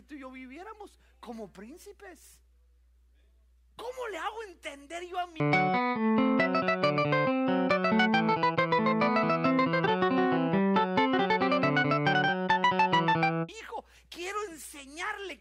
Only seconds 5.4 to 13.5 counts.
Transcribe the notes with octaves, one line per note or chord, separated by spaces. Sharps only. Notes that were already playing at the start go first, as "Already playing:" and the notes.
Already playing: D3
F#3 F#5
B3
A3
C4
F#3 E5
E5
F#3
E5
D3 D5
D5
D3
C5
C4
F#3
F#3 D5
E5
A3
F#5
E3 G5
A4
E3
B4
E3 C5
B4
A3
C5
B3 D5
E5
E3
E5
C4 E5
C5
E3
C5
G4
F#3 A4
F#4
C4
F#4
E3
G3
F#3 A4
C4 A4
F#4
F#3 G4
A4
C4 G4
D5
D3 E5
F#5
D3
E5
F#3 G5
F#5
G5
F#3
F#3 A5
B5
F#3
A5
E3 B5
A5
E3
G5